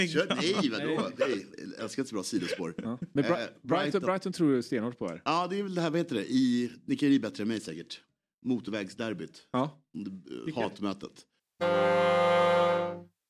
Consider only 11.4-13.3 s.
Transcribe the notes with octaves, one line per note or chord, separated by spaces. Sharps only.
G2 F3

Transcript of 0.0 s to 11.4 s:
mygg. Kör- Nej, vadå? Nej, Jag älskar inte så bra sidospår. Men Bra- Eh, Brighton, Brighton. Brighton tror du stenhårt på här. Ja, det är väl det här, vad heter det? I, ni kan ju bättre än mig säkert. Motorvägsderbyt. Ja. Eh, Hatmötet.